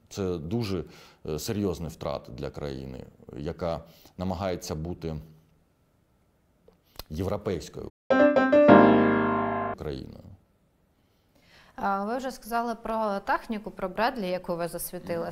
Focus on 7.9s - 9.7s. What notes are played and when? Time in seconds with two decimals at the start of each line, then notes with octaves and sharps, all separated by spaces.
8.10 C4
8.19 D4
8.36 C4
8.52 D4
8.68 G#1 G#2 G3 A#3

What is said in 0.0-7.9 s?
Це дуже е, серйозні втрати для країни, яка намагається бути європейською